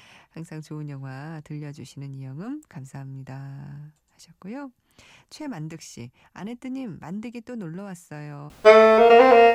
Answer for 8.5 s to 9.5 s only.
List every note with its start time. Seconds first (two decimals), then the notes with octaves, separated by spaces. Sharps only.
8.65 A3
8.98 A#3
9.09 A#3
9.20 C4
9.32 A#3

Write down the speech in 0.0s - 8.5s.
항상 좋은 영화 들려주시는 이영음 감사합니다. 하셨고요. 최만득 씨, 아내 뜨님 만득이 또 놀러 왔어요